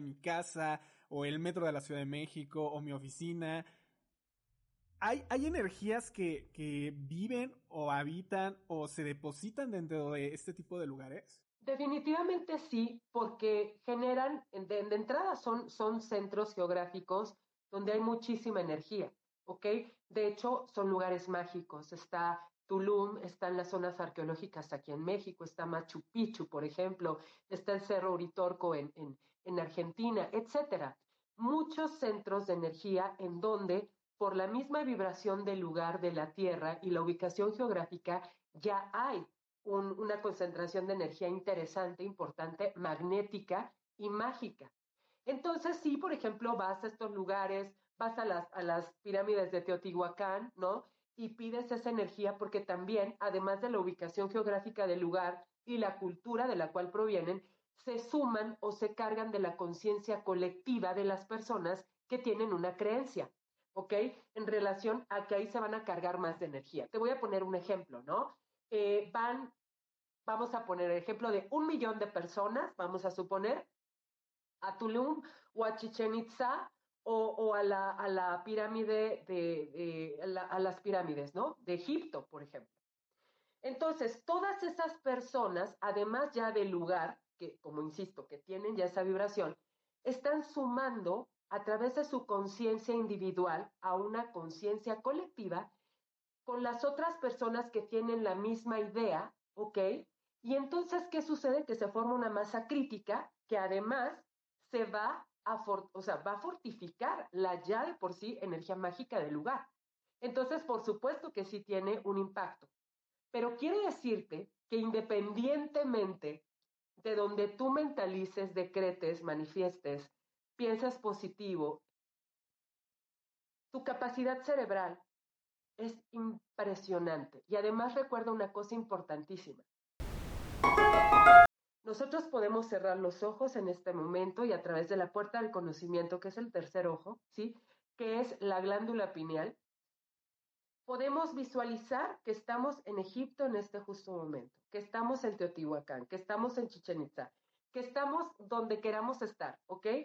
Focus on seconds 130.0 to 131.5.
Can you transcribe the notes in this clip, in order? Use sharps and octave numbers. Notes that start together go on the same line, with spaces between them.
C#6
G#4
E5
D#6
F5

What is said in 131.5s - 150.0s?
Nosotros podemos cerrar los ojos en este momento y a través de la puerta del conocimiento, que es el tercer ojo, ¿sí? Que es la glándula pineal, podemos visualizar que estamos en Egipto en este justo momento, que estamos en Teotihuacán, que estamos en Chichen Itza, que estamos donde queramos estar, ¿ok?